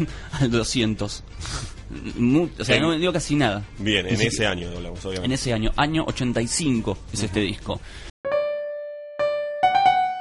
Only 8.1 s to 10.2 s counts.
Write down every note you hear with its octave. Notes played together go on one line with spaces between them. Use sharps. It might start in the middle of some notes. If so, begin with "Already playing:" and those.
C#5
D5
D5
F#5
G5
F#5